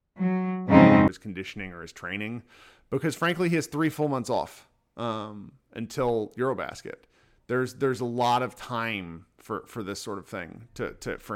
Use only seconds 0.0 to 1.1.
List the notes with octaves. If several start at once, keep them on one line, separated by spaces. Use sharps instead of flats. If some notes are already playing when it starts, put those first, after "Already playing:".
F#3
F2 G#2 C#3 F#3 C4 D#4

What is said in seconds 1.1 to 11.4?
his conditioning or his training, because frankly, he has three full months off um, until EuroBasket. There's there's a lot of time for, for this sort of thing to, to for